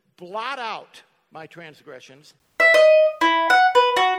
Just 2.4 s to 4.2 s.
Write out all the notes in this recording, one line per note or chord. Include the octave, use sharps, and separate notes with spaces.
E5
D#5
E4
F#5
B4
F#4